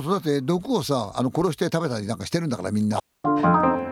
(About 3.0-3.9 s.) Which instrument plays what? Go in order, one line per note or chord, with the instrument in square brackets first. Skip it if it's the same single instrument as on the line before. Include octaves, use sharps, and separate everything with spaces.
[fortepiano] D3 [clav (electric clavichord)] F4
[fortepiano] F2 [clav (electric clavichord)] F4
[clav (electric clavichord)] D#4
[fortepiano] C4